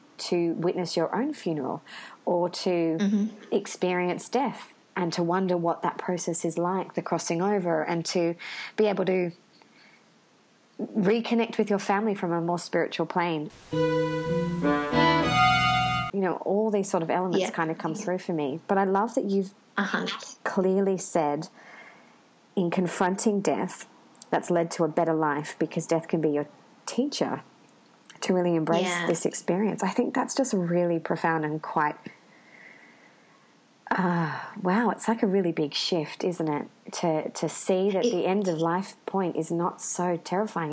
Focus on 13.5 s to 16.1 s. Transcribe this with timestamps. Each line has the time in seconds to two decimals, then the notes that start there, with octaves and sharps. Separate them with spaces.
13.73 D#3 B4
14.26 D#2 F3
14.63 D3
14.93 D#2 D#3 B3 D4 E4
15.26 B1 E2 F5 F#5 D#6